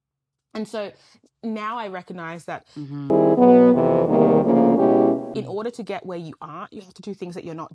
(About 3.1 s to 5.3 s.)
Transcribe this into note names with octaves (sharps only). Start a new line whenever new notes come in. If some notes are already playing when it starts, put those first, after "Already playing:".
Already playing: D#3 G3 C4 E4 G#4
B2 F#3 B3
F2 C3 E3
E2 C3 D#3 G3 A#3
D2 C#3 F3 A#3
B2 G#3 C#4 E4 G4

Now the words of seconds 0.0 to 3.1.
And so now I recognize that mm-hmm.